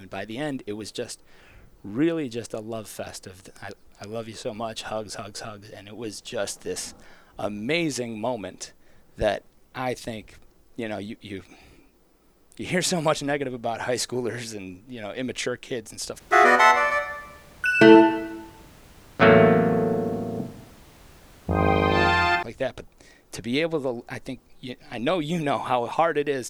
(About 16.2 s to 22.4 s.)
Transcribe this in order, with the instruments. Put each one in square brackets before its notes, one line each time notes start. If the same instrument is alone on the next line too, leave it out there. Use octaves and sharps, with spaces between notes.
[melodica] F4 F#4 G#4 E5
B3 F#4 D5 D#5
E5 F#5 A5 C6
D5
D5
[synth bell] F#6 E7
[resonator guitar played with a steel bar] A3 [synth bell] E4
[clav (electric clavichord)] A1 E2 F#3 A3 A#3 C#4
[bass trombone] G#1 [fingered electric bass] F2 [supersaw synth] G5 C6 D#6
[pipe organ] F4 A5